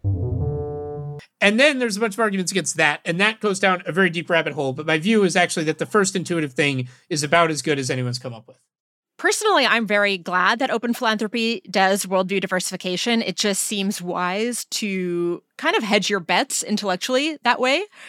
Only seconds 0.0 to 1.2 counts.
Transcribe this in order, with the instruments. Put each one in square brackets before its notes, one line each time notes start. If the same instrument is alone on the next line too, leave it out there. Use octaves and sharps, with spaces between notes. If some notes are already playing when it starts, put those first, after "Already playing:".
[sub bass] G2
F2
B2
F2
D3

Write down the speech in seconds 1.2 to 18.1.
And then there's a bunch of arguments against that, and that goes down a very deep rabbit hole. But my view is actually that the first intuitive thing is about as good as anyone's come up with. Personally, I'm very glad that open philanthropy does worldview diversification. It just seems wise to kind of hedge your bets intellectually that way